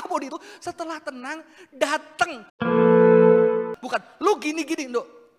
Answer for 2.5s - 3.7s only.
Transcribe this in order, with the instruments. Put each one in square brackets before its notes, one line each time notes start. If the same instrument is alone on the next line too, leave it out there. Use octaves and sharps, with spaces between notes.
[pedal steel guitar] F3 A#3 [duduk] A4 [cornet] B4